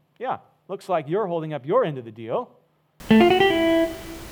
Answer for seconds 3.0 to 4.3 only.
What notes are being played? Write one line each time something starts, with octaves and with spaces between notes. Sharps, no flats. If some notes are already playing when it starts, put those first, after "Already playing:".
A3
F4
F#4
G4
E4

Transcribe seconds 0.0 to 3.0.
yeah, looks like you're holding up your end of the deal.